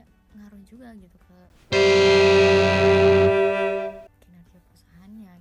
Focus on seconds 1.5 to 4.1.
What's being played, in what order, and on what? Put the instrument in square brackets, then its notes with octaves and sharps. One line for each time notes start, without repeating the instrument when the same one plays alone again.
[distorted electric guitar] F#2 C5 [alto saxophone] G3 [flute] G4 [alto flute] E5